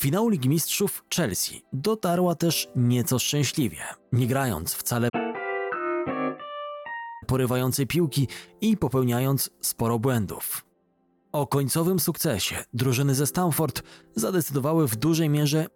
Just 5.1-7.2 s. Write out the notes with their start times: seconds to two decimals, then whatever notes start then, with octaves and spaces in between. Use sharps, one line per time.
5.14 A#3 E4 A4 F#5
5.35 G4 B4 C5 F5
5.72 D#4 F4 D#6 E6 F#6
6.07 D#3 C4 F#4 C#5 D5
6.40 D5
6.86 A#5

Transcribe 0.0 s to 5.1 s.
finału Ligi Mistrzów Chelsea dotarła też nieco szczęśliwie, nie grając wcale